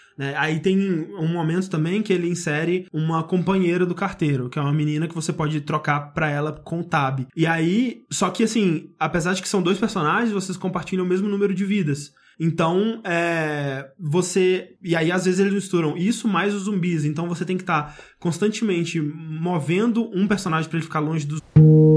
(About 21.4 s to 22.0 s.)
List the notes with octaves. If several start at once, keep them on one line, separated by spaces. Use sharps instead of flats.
D#3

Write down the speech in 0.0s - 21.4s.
Né? Aí tem um momento também que ele insere uma companheira do carteiro, que é uma menina que você pode trocar pra ela com o tab. E aí, só que assim, apesar de que são dois personagens, vocês compartilham o mesmo número de vidas. Então, é, você. E aí, às vezes, eles misturam isso mais os zumbis. Então, você tem que estar tá constantemente movendo um personagem para ele ficar longe dos